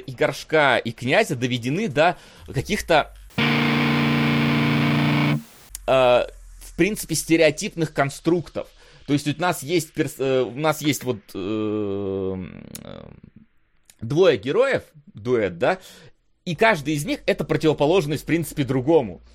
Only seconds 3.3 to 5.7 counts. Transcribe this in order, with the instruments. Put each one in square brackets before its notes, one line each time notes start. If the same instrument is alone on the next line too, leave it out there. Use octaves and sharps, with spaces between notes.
[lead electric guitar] D3 A#3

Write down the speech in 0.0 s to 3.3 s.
и горшка, и князя доведены до каких-то,